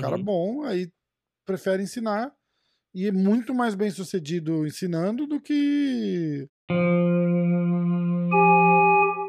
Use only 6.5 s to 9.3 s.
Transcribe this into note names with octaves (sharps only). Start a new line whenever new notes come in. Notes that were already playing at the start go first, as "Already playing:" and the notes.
F3
G4 G#5